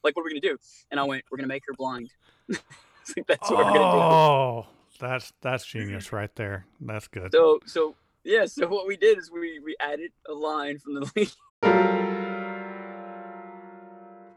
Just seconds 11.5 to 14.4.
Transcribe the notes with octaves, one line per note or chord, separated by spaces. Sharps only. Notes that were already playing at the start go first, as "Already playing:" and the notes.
F#3 G3 F4 A4 A#4